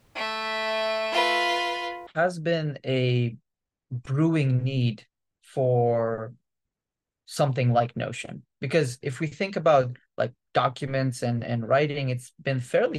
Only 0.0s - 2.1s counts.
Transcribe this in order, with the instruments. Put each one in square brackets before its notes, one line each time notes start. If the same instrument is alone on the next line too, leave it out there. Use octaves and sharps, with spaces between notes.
[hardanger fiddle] A3 E5
[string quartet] F4 B4